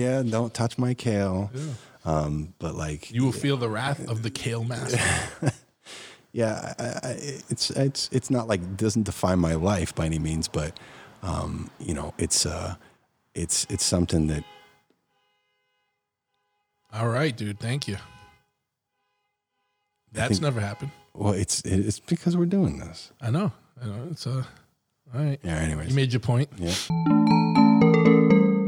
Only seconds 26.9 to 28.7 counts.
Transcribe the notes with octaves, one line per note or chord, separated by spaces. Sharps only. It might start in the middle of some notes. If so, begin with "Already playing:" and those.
Already playing: E3 A5
A3 D4
A5
E3 A#5
A3 C#4 A5
E3 A#4
A4
A3 C#4 A#4
G3 A#4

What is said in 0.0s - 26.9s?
yeah, don't touch my kale. Um, but like, You will feel the wrath of the kale master. yeah, I, I, it's it's it's not like it doesn't define my life by any means, but um, you know, it's uh, it's it's something that All right, dude. Thank you. That's think- never happened. well, it's it's because we're doing this. I know. I know. It's uh, all right. Yeah. Anyways. You made your point. yeah.